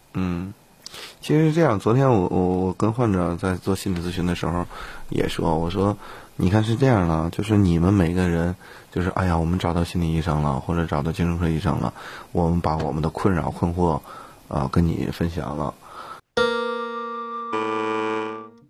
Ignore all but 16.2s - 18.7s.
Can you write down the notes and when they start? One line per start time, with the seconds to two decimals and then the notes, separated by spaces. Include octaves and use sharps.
16.37 A#3 B4 D6
17.53 A2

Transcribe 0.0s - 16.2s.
嗯，其实是这样，昨天我我我跟患者在做心理咨询的时候，也说，我说，你看是这样的，就是你们每个人，就是哎呀，我们找到心理医生了，或者找到精神科医生了，我们把我们的困扰困惑，啊，跟你分享了。